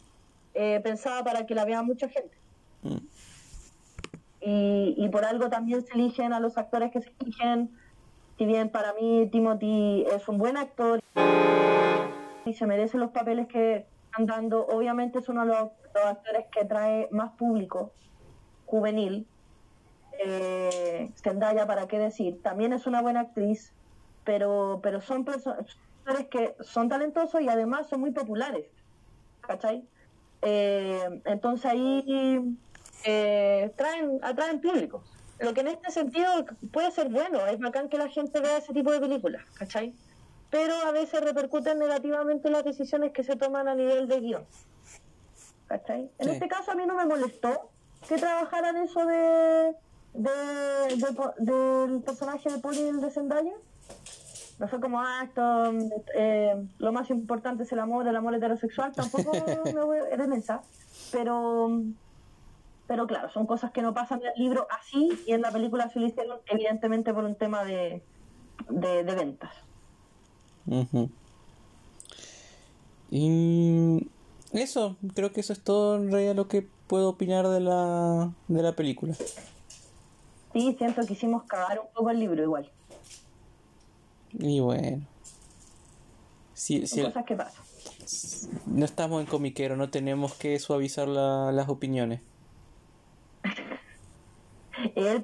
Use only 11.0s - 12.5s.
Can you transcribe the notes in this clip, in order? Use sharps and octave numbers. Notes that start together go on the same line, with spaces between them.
D3 F3 G3 G#3 D4 G#4